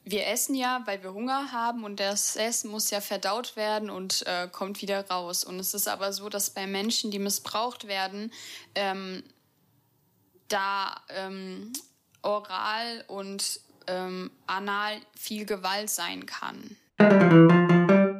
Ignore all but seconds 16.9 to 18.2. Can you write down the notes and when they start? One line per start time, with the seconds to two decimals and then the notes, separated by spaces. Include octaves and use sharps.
17.00 G#3
17.10 G3
17.21 F3
17.31 E3
17.49 F3
17.69 F3
17.89 G3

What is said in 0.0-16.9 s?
Wir essen ja, weil wir Hunger haben und das Essen muss ja verdaut werden und äh, kommt wieder raus. Und es ist aber so, dass bei Menschen, die missbraucht werden, ähm, da ähm, oral und ähm, anal viel Gewalt sein kann.